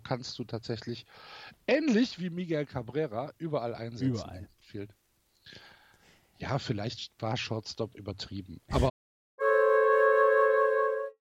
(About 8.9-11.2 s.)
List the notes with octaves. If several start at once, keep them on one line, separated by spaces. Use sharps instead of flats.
A4 C5 C#5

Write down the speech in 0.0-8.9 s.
kannst du tatsächlich ähnlich wie Miguel Cabrera überall einsetzen. Überall. Ja, vielleicht war Shortstop übertrieben. Aber